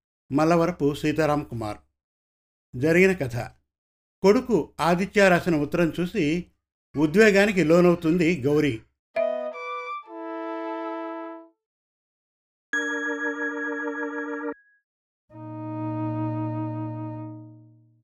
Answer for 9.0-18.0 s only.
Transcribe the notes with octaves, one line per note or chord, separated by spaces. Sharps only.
B3 D#5 E5
B4 D6
E4 A4
D4 A#4 G#6
A#2 D#4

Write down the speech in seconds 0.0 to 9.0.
మల్లవరపు సీతారాం కుమార్. జరిగిన కథ. కొడుకు ఆదిత్య రాసిన ఉత్తరం చూసి ఉద్వేగానికి లోనవుతుంది గౌరీ.